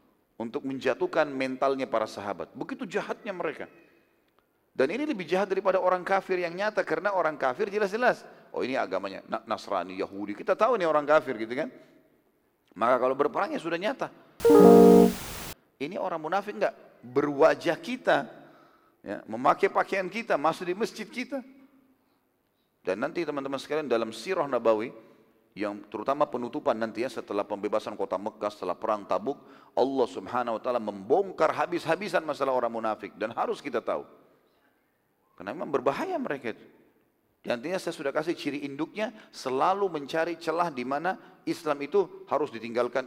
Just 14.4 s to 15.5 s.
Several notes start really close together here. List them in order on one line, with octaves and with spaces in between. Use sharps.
A#4 D4 G#4 F#3 A#3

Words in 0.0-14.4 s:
Untuk menjatuhkan mentalnya para sahabat. Begitu jahatnya mereka. Dan ini lebih jahat daripada orang kafir yang nyata. Karena orang kafir jelas-jelas. Oh ini agamanya Nasrani, Yahudi. Kita tahu ini orang kafir gitu kan. Maka kalau berperangnya sudah nyata.